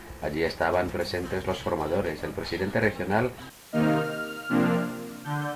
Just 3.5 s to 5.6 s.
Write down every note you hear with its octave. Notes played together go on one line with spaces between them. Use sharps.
C3 D#3 A#3 D#4 F6
C3 F3 A#3 D4
D3 G6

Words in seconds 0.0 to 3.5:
Allí estaban presentes los formadores, el presidente regional